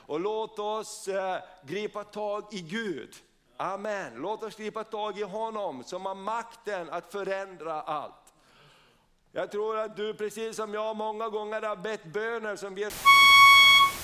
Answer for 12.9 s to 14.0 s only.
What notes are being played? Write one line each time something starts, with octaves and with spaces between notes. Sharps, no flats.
C#6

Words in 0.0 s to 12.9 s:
Och låt oss eh, gripa tag i Gud. Amen. Låt oss gripa tag i honom som har makten att förändra allt. Jag tror att du precis som jag många gånger har bett böner som vi är